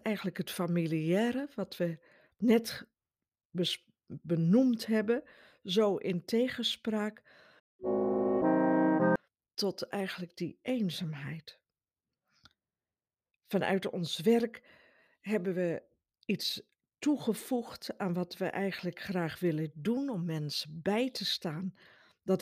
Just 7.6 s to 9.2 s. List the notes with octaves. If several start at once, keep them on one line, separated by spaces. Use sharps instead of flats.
C2 A#2 G#3 C4 F#4
C3 D#3 F#3 C4 D#4
C3 F3 G#3 D#4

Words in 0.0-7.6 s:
eigenlijk het familiaire, wat we net benoemd hebben, zo in tegenspraak